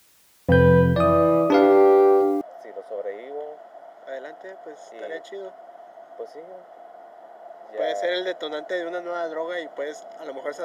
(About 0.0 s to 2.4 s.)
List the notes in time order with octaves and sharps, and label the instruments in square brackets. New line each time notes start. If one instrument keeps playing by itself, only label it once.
[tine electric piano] F2 C3 G6 [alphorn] B4
[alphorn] E3 [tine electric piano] D5 D#6
[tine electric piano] D4 B4 F5 [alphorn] G4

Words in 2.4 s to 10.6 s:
si lo sobrevivo, Adelante, pues Sí. estaría chido. pues sí. Ya, Puede ser el detonante de una nueva droga y pues a lo mejor esa